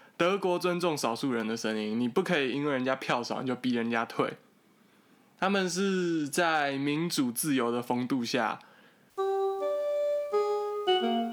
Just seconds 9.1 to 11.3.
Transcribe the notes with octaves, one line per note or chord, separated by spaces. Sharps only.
G4
D5
G#4
F#4
A#3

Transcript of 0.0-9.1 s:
德国尊重少数人的声音，你不可以因为人家票少你就逼人家退。他们是在民主自由的风度下，